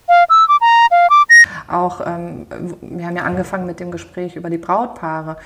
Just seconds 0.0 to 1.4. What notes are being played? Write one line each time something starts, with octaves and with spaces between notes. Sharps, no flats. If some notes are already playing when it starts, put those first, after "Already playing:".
F5
E6
D6
A#5
F5
D6
A#6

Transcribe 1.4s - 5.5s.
auch, ähm, wir haben ja angefangen mit dem Gespräch über die Brautpaare.